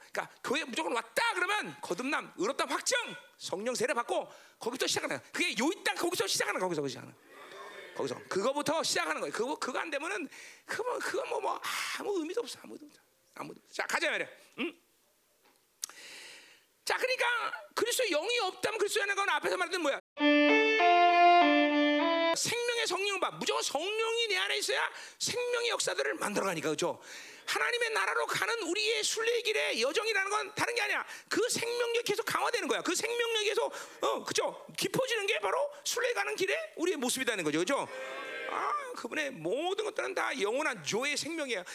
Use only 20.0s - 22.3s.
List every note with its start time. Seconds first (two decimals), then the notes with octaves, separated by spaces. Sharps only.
20.19 D4
20.49 A4
20.79 F4
21.11 F4
21.41 D4
21.72 D4
22.02 E4